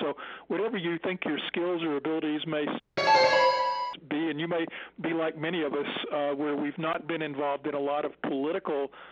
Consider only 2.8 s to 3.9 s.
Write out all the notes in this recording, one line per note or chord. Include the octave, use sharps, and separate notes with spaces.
C#5
A5
C5
C#5
B5